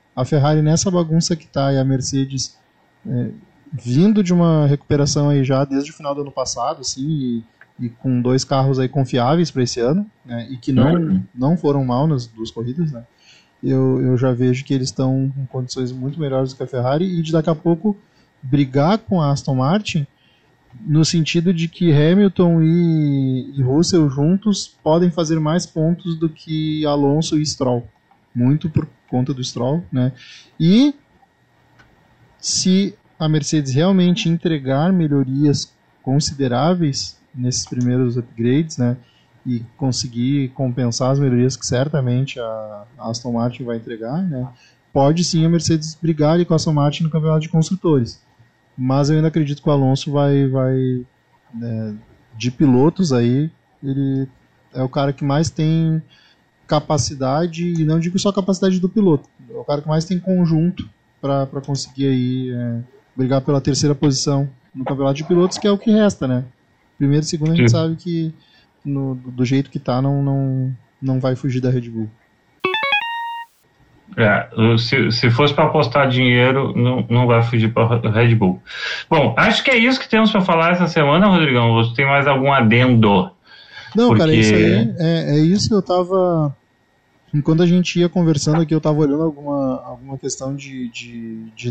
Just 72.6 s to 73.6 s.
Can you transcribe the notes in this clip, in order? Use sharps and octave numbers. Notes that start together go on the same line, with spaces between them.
F#4
A5
C#5
G#5
A#5